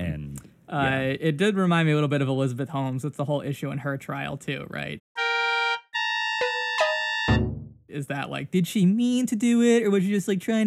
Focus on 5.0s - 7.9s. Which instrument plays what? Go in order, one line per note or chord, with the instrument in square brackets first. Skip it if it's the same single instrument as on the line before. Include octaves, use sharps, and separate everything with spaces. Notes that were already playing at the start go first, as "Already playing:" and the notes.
[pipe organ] A#4 G5
A5 A#5
[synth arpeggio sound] B4
D#5 G#5 B5
D2 G#2 B2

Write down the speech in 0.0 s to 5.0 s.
And Uh, it did remind me a little bit of Elizabeth Holmes. It's the whole issue in her trial too, right?